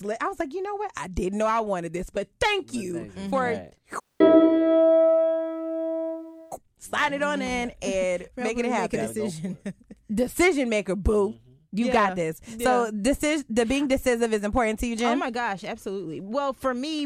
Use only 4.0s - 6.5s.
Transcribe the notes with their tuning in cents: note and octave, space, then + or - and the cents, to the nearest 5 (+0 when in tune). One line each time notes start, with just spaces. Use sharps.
E4 -25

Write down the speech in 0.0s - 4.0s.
Li- I was like, you know what? I didn't know I wanted this, but thank you thank you. for Right.